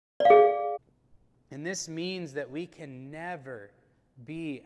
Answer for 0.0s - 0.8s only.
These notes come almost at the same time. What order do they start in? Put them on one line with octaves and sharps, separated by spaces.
D5 F5 G#4